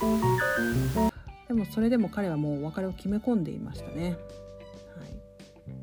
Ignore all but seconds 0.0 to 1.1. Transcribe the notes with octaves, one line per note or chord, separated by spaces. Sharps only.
A1 A3 G4 B5
G1 B2 F#3 F#4 A#5 C#6
C5 D5 D#6 F#6 G#6 A6
A#3 F4 G6
B1 C3
C#2 F#3 A3 A#5